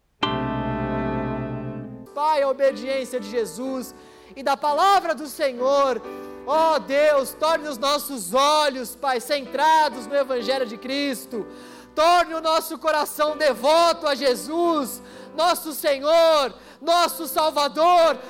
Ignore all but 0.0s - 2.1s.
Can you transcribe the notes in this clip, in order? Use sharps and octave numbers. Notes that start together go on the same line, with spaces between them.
B1 C3 G#3 A3 C4 D4 G4 C6